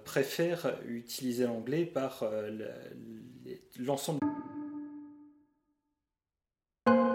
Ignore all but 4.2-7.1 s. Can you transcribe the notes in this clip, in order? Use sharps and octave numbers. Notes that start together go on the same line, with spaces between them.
D4
A#3 B4 C5 G#5 C6 F#6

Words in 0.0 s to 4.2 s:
préfèrent utiliser l'anglais par euh, l'ensemble